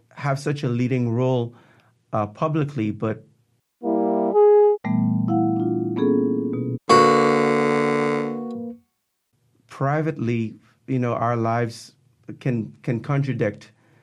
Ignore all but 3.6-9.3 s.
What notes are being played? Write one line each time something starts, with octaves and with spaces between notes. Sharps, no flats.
G3 A#3 E4
G#4
A#2 E3 G3 A3 B3
E4 F5 F#5
D4 F4
A#3 B3 C#4 G#4 A4
B2
D3 A#3 F#4 B4